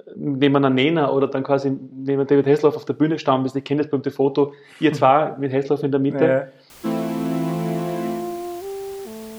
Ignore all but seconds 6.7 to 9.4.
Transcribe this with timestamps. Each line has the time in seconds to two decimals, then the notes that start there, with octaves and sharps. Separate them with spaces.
6.83 E3 A3 C4 E4 F4
8.62 G4
9.07 A3